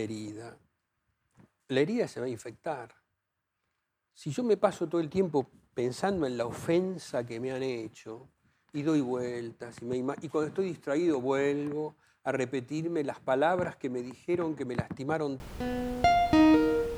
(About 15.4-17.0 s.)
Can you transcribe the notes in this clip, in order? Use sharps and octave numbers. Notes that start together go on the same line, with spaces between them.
B3
F5
D#4
A#4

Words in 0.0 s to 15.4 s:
herida, la herida se va a infectar. Si yo me paso todo el tiempo pensando en la ofensa que me han hecho y doy vueltas y, me y cuando estoy distraído vuelvo a repetirme las palabras que me dijeron que me lastimaron